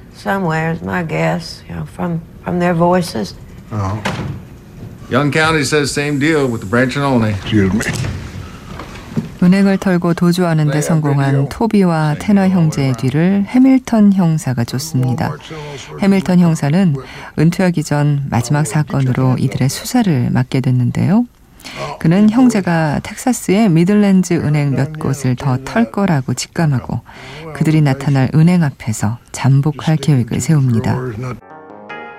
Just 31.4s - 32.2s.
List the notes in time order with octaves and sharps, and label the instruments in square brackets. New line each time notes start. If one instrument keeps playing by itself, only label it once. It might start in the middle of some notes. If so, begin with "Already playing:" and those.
Already playing: [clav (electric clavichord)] F#2 G4 A4
D#3
G#2
D#2 G#4 A#4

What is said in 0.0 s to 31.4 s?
somewhere is my guess. You know, from from their voices. Oh, Young County says same deal with the branch and only. excuse me. 은행을 털고 도주하는 데 성공한 토비와 테너 형제의 뒤를 해밀턴 형사가 쫓습니다. 해밀턴 형사는 은퇴하기 전 마지막 사건으로 이들의 수사를 맡게 됐는데요. 그는 형제가 텍사스의 미들랜즈 은행 몇 곳을 더털 거라고 직감하고 그들이 나타날 은행 앞에서 잠복할 계획을 세웁니다. Drawers not